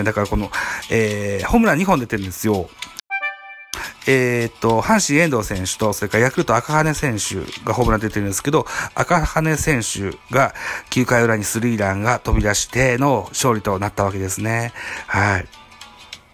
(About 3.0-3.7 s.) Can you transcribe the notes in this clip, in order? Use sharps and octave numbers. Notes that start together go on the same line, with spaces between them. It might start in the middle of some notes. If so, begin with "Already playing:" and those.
G5
D5